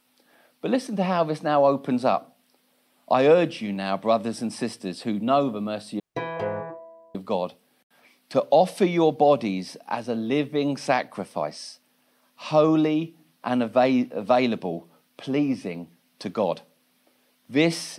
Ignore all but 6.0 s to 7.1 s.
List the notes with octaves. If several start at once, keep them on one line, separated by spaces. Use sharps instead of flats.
E3
G#2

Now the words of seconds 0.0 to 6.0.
But listen to how this now opens up. I urge you now, brothers and sisters who know the mercy